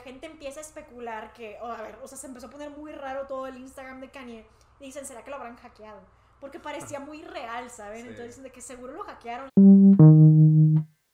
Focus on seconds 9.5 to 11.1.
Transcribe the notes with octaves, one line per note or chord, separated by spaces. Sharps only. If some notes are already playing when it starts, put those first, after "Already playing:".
G3
D#3